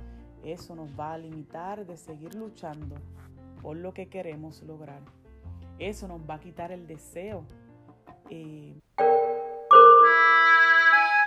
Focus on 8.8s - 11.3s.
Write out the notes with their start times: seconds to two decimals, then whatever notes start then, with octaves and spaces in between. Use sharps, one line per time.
8.98 A#4 D5 G5
9.71 A#4 C5 D6
10.03 E4
10.92 G#5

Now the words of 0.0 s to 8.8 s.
Eso nos va a limitar de seguir luchando por lo que queremos lograr. Eso nos va a quitar el deseo eh,